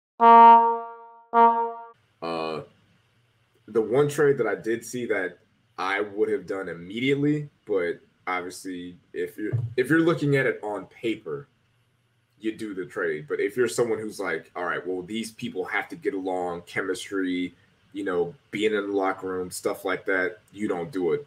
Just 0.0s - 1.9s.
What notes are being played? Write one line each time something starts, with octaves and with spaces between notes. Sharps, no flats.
A#3
A#3